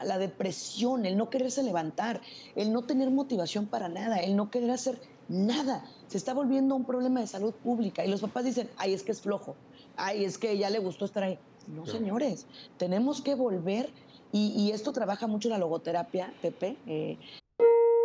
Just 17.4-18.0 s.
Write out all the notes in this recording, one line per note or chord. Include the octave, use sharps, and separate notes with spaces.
A#4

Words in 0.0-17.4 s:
La depresión, el no quererse levantar, el no tener motivación para nada, el no querer hacer nada, se está volviendo un problema de salud pública. Y los papás dicen, ay, es que es flojo, ay, es que ya le gustó estar ahí. No, señores, tenemos que volver y, esto trabaja mucho la logoterapia, Pepe, eh,